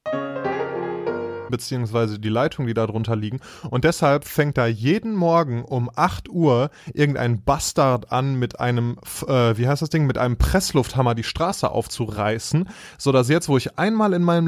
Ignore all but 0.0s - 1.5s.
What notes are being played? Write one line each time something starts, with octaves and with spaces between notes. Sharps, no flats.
D#5
C#3 C#5
C5
F2 G4
G#4
A#4
F3
G#4
G1 A#4